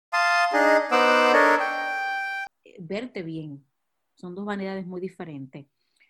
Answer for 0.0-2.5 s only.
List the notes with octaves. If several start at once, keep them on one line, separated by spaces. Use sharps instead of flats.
F5 A5 C6 D#6
D4 D#4 G#4 D#5
B3 D#4 C5 F#5 D6 E6
D4 A4 A#4 C#5 D#5
G5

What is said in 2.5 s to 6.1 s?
eh, verte bien. Son dos vanidades muy diferentes.